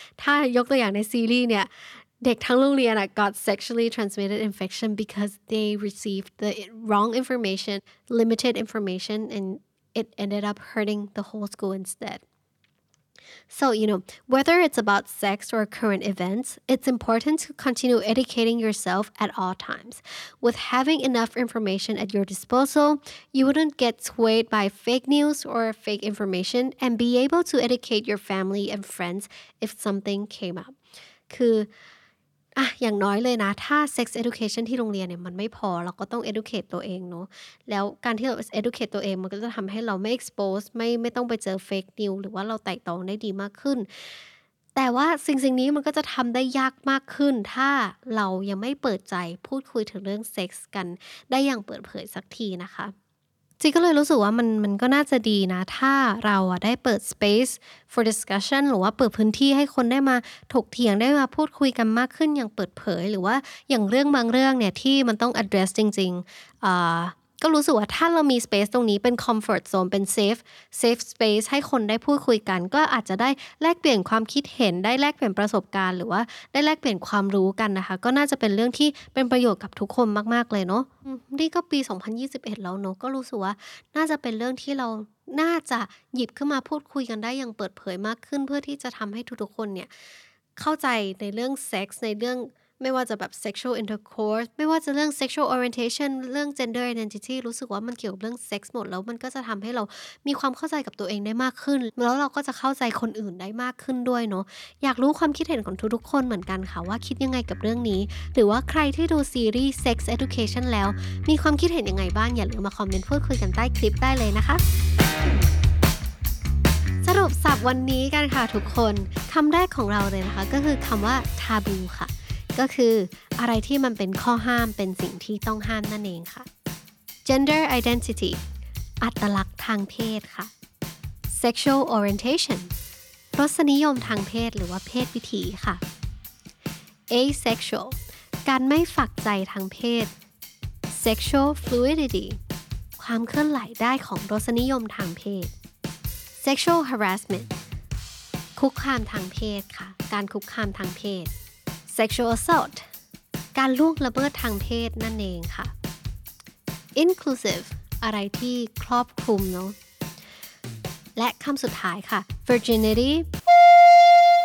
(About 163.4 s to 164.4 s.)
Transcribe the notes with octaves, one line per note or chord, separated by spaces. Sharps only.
F5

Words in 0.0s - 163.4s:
ถ้ายกตัวอย่างในซีรีส์เนี่ย เด็กทั้งโรงเรียน got sexually transmitted infection because they received the wrong information limited information and it ended up hurting the whole school instead so, you know, whether it's about sex or current events, it's important to continue educating yourself at all times. With having enough information at your disposal, you wouldn't get swayed by fake news or fake information and be able to educate your family and friends if something came up. คือ อะอย่างน้อยเลยนะ ถ้า sex education ที่โรงเรียนเนี่ยมันไม่พอเราก็ต้อง educate ตัวเองเนาะ แล้วการที่เรา educate ตัวเองมันก็จะทำให้เราไม่ expose ไม่ไม่ต้องไปเจอ fake news หรือว่าเราไต่ตองได้ดีมากขึ้น แต่ว่าสิ่งสิ่งนี้มันก็จะทำได้ยากมากขึ้น ถ้าเรายังไม่เปิดใจพูดคุยถึงเรื่องเซ็กส์กันได้อย่างเปิดเผยสักทีนะคะจีก็เลยรู้สึกว่ามันมันก็น่าจะดีนะ ถ้า เราอะได้เปิด space for discussion หรือว่าเปิดพื้นที่ให้คนได้มา ถกเถียงได้มาพูดคุยกันมากขึ้นอย่างเปิดเผย หรือว่า อย่างเรื่องบางเรื่องเนี่ยที่มันต้อง address จริงๆ ก็รู้สึกว่าถ้าเรามี space ตรงนี้เป็น comfort zone เป็น safe safe space ให้คนได้พูดคุยกัน ก็อาจจะได้ แลกเปลี่ยนความคิดเห็นได้แลกเปลี่ยนประสบการณ์ หรือว่าได้แลกเปลี่ยนความรู้กันนะคะ ก็น่าจะเป็นเรื่องที่เป็นประโยชน์กับทุกคนมากๆเลยเนาะนี่ก็ปี 2021 แล้วเนาะก็รู้สึกว่า น่าจะเป็นเรื่องที่เราน่าจะหยิบขึ้นมาพูดคุยกันได้อย่างเปิดเผยมากขึ้น เพื่อที่จะทำให้ทุกๆคนเนี่ยเข้าใจในเรื่องเซ็กส์ในเรื่อง ไม่ว่าจะแบบ sexual intercourse ไม่ว่าจะเรื่อง sexual orientation เรื่อง gender identity รู้สึกว่ามันเกี่ยวกับเรื่องเซ็กส์หมดแล้วมันก็จะทำให้เรา มีความเข้าใจกับตัวเองได้มากขึ้น แล้วเราก็จะเข้าใจคนอื่นได้มากขึ้นด้วยเนาะอยากรู้ความคิดเห็นของทุกๆคนเหมือนกันค่ะว่าคิดยังไงกับเรื่องนี้ หรือว่าใครที่ดูซีรีส์ sex education แล้ว มีความคิดเห็นยังไงบ้างอย่าลืมมาคอมเมนต์พูดคุยกันใต้คลิปได้เลยนะคะสรุปสับวันนี้กันค่ะทุกคน คำแรกของเราเลยนะคะ ก็คือคำว่า taboo ค่ะ ก็คืออะไรที่มันเป็นข้อห้ามเป็นสิ่งที่ต้องห้ามนั่นเองค่ะ gender identity อัตลักษณ์ทางเพศค่ะ sexual orientation รสนิยมทางเพศหรือว่าเพศวิถีค่ะ asexual การไม่ฝักใจทางเพศ sexual fluidity ความเคลื่อนไหวได้ของรสนิยมทางเพศ sexual harassment คุกคามทางเพศค่ะ การคุกคามทางเพศ sexual assault การล่วงละเมิดทางเพศนั่นเองค่ะ inclusive อะไรที่ครอบคลุมเนาะ และคำสุดท้ายค่ะ virginity